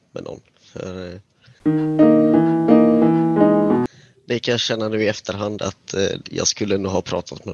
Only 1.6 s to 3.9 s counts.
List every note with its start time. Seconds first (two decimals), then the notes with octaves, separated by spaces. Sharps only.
1.65 D#3
1.99 A#3 D#4
2.33 E3
2.68 A#3 D#4
3.02 E3
3.36 G#3 D#4
3.70 B2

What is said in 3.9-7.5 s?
det kan jag känna nu i efterhand att eh, jag skulle nog ha pratat med